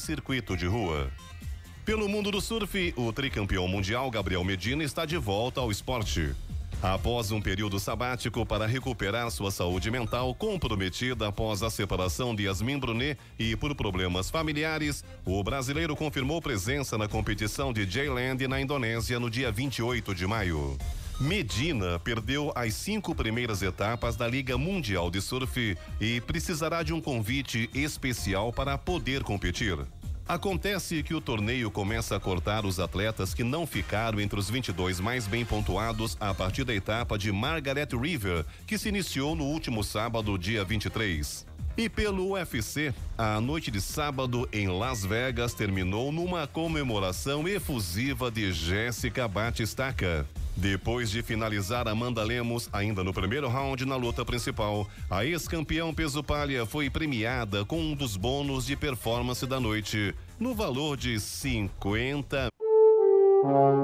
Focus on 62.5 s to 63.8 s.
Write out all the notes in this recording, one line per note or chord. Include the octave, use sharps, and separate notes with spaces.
A4
G4
C#3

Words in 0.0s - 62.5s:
circuito de rua. Pelo mundo do surf, o tricampeão mundial Gabriel Medina está de volta ao esporte. Após um período sabático para recuperar sua saúde mental comprometida após a separação de Yasmin Brunet e por problemas familiares, o brasileiro confirmou presença na competição de J-Land na Indonésia no dia 28 de maio. Medina perdeu as cinco primeiras etapas da Liga Mundial de Surf e precisará de um convite especial para poder competir. Acontece que o torneio começa a cortar os atletas que não ficaram entre os 22 mais bem pontuados a partir da etapa de Margaret River, que se iniciou no último sábado, dia 23. E pelo UFC, a noite de sábado em Las Vegas terminou numa comemoração efusiva de Jéssica Batistaca. Depois de finalizar Amanda Lemos ainda no primeiro round na luta principal, a ex-campeão peso palha foi premiada com um dos bônus de performance da noite, no valor de 50